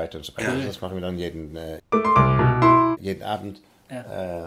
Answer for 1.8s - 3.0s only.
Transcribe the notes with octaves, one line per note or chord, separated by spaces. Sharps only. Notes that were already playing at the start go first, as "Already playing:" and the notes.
A3 D6
C6
C2 D6
B2
E4 C6